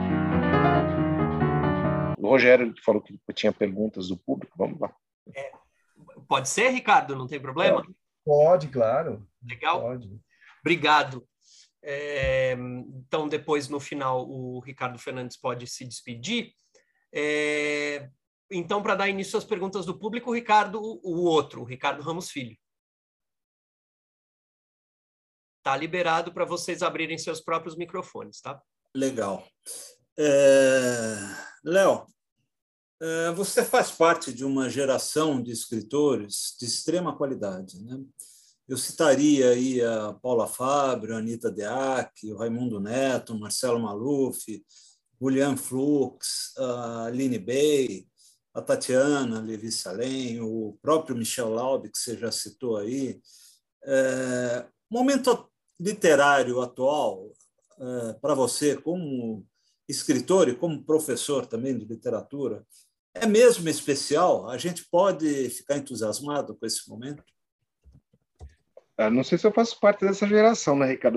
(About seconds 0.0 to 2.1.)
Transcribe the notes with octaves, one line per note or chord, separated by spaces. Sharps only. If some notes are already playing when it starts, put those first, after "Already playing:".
Already playing: F#2 A#3
D#3
F2 B3
D4
D3 G#4
F4
F2 D#4
D#3
D#2 G#4
D3 F#4
F#2 D4
D3 D#4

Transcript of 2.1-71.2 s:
O Rogério falou que tinha perguntas do público, vamos lá. É, pode ser, Ricardo, não tem problema? Pode, pode claro. Legal. Pode. Obrigado. É, então, depois, no final, o Ricardo Fernandes pode se despedir. É, então, para dar início às perguntas do público, o Ricardo, o outro, o Ricardo Ramos Filho. Tá liberado para vocês abrirem seus próprios microfones, tá? Legal. É... Léo, é, você faz parte de uma geração de escritores de extrema qualidade, né? Eu citaria aí a Paula Fábio, a Anitta Deac, o Raimundo Neto, Marcelo Maluf, William Flux, a Aline Bey, a Tatiana Levi Salem, o próprio Michel Laube, que você já citou aí. É, momento literário atual, é, para você, como escritor e como professor também de literatura, é mesmo especial? A gente pode ficar entusiasmado com esse momento? Ah, não sei se eu faço parte dessa geração, né, Ricardo?